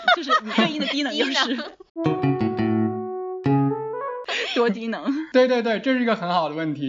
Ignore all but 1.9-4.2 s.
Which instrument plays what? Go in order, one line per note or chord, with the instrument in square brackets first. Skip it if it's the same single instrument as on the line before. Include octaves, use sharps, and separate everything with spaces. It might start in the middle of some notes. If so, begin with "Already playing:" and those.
[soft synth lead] E4
[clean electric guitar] D#3 [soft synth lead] F#4
[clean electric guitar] C#3
A2
A2
[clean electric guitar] C#3 [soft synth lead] G#4
[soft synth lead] A4
B4
C#5
B4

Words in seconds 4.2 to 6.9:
多低能？对对对，这是一个很好的问题。